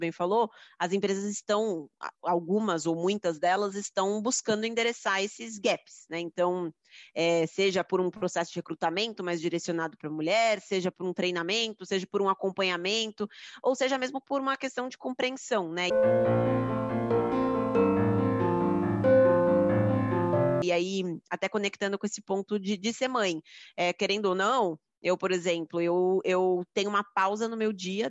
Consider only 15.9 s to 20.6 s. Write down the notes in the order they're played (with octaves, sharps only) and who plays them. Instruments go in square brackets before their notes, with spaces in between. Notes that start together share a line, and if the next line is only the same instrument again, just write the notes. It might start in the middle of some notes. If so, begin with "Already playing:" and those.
Already playing: [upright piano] A3 [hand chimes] C5
[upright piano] A#2
A#1
C4
A3
A#2
[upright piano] A#1 [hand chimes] A#4
[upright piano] C4
A3
[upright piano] G2 [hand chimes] A#4
[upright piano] A1
C4
F3
G2
A1
[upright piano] C4 [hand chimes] C5
[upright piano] F3
G2
A1
C4
F3
[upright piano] C3 [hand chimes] D5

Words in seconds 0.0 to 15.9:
bem falou, as empresas estão, algumas ou muitas delas, estão buscando endereçar esses gaps, né? Então, é, seja por um processo de recrutamento mais direcionado para a mulher, seja por um treinamento, seja por um acompanhamento, ou seja mesmo por uma questão de compreensão, né?